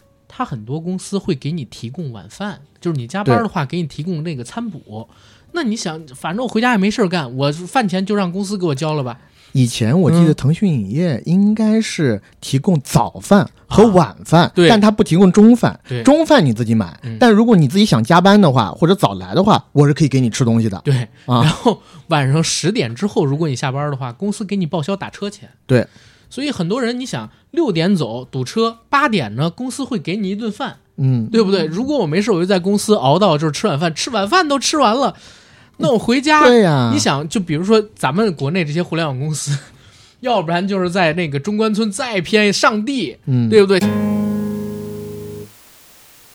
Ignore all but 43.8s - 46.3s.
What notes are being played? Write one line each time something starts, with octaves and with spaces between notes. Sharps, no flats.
D#2 G#2 G#3